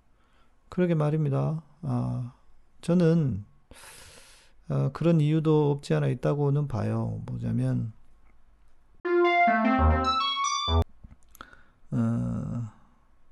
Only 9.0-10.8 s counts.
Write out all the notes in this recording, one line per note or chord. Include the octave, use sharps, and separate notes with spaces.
F4
F5
A3
C4
D#2
C4
E6
C#6
D6
E2